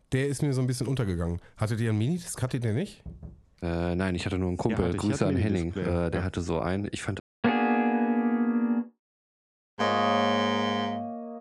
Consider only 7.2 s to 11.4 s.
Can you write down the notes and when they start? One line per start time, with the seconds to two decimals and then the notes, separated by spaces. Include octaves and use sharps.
7.44 A#3 B3 D4 F#4 G#4
9.80 G#2 A#3 C#5 D#5